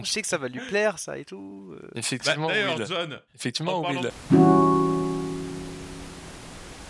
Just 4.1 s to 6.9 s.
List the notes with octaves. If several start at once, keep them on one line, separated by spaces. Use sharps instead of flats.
E3 G3 C#4 E4 F#4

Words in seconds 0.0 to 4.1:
je sais que ça va lui plaire, ça et tout. euh. Bah, Effectivement, D'ailleurs, Will. John, Effectivement, en parlant Will.